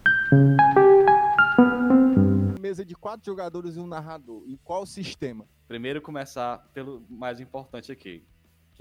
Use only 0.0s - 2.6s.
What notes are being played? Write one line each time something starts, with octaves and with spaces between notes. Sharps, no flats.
G6
C#3
G#5
G4
G#5
F6
B3
C4
G2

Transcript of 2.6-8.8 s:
mesa de quatro jogadores e um narrador. Em qual sistema? Primeiro começar pelo mais importante aqui, que